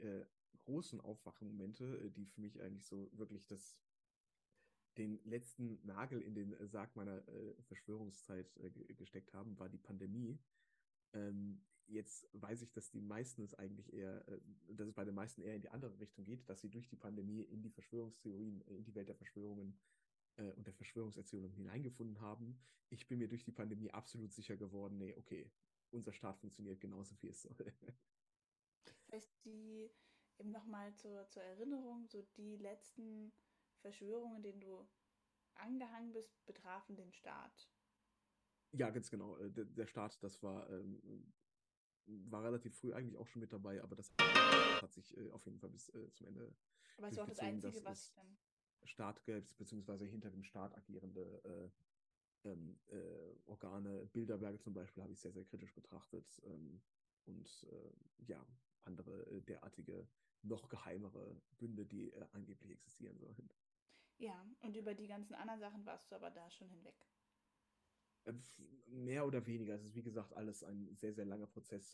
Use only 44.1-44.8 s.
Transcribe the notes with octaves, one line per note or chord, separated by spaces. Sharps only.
A#4 D5
C5 D#5
A#4 D5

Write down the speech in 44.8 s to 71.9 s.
hat sich äh, auf jeden Fall bis äh, zum Ende. Aber es war auch das Einzige, was ich dann. Staat gäbe, beziehungsweise hinter dem Staat agierende äh, ähm, äh, Organe, Bilderberge zum Beispiel, habe ich sehr, sehr kritisch betrachtet. Ähm, und äh, ja, andere derartige, noch geheimere Bünde, die angeblich existieren sollen. Ja, und über die ganzen anderen Sachen warst du aber da schon hinweg. Äh, mehr oder weniger. Es ist wie gesagt alles ein sehr, sehr langer Prozess